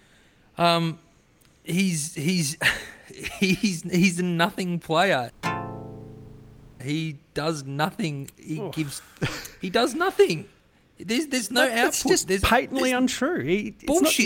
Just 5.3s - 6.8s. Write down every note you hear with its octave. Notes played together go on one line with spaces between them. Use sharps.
A2 C#3 F3 A3 F4 A4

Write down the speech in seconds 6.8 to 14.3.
He does nothing. He Oh. gives. He does nothing. There's there's no That- output. that's just there's, patently there's- untrue. He, it's not- Bullshit.